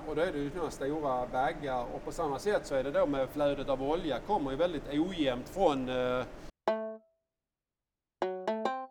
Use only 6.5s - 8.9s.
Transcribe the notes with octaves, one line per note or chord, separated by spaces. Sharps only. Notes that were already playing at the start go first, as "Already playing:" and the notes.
A3
F#3
A3
C4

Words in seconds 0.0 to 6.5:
Och då är det ju några stora baggar och på samma sätt så är det då med flödet av olja kommer ju väldigt ojämnt från eh,